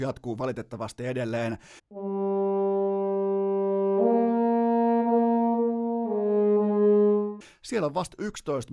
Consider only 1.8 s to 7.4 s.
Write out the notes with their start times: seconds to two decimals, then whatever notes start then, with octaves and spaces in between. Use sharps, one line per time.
1.94 G3
4.00 A#3
5.04 A#3
5.56 A#3
6.08 G#3
6.60 G#3